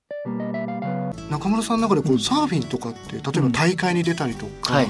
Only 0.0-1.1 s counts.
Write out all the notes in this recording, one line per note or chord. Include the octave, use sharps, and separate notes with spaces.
D5
B2 G3 A#3
D#5
E5
F5
C#3 F#3 B3 F5